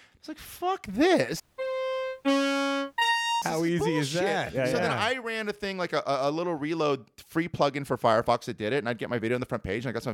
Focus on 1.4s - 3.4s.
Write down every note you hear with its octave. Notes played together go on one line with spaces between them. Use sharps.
C5
C#4
A#5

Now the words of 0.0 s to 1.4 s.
It's like fuck this.